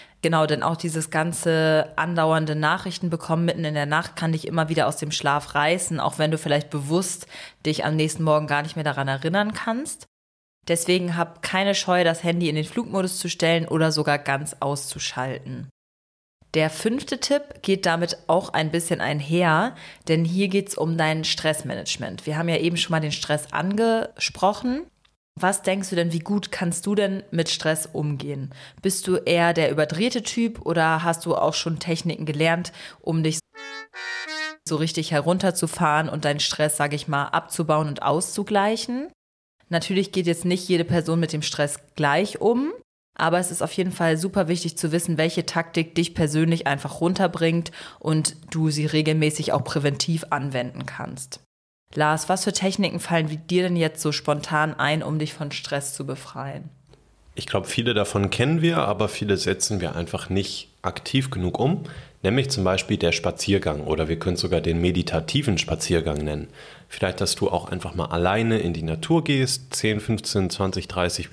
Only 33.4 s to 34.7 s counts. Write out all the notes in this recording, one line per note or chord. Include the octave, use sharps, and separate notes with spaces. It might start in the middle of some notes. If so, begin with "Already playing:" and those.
C#4 A4
F#4 A#4 B4 D5 G5 A#5
D#4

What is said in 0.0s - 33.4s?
Genau, denn auch dieses ganze andauernde Nachrichten bekommen mitten in der Nacht kann dich immer wieder aus dem Schlaf reißen, auch wenn du vielleicht bewusst dich am nächsten Morgen gar nicht mehr daran erinnern kannst. Deswegen hab keine Scheu, das Handy in den Flugmodus zu stellen oder sogar ganz auszuschalten. Der fünfte Tipp geht damit auch ein bisschen einher, denn hier geht es um dein Stressmanagement. Wir haben ja eben schon mal den Stress angesprochen. Was denkst du denn, wie gut kannst du denn mit Stress umgehen? Bist du eher der überdrehte Typ oder hast du auch schon Techniken gelernt, um dich